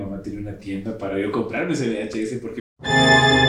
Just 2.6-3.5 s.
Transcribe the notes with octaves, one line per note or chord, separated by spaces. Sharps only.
D#2 C3 G#4 A6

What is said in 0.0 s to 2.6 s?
mamá tenía una tienda para yo comprarme ese VHS porque